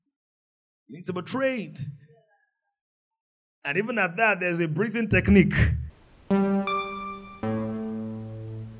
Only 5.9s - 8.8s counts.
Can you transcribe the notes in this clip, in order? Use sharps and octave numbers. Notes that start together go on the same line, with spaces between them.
G3
D6
A2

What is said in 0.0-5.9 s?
You need to be trained. And even at that, there's a breathing technique.